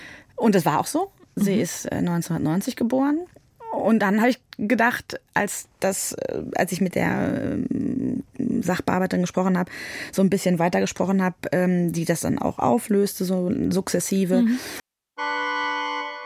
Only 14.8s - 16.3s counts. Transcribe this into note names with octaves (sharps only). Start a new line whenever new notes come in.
D4 B4 C6 C#6 F#6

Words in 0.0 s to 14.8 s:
und es war auch so. Sie mhm. ist 1990 äh, geboren. Und dann habe ich gedacht, als das, äh, als ich mit der ähm, Sachbearbeiterin gesprochen habe, so ein bisschen weiter gesprochen habe, ähm, die das dann auch auflöste, so sukzessive, mhm.